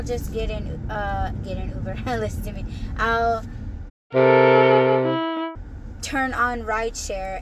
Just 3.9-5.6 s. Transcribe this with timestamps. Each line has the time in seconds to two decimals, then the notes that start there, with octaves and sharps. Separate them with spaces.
4.15 C3 A4 A#4
5.04 E4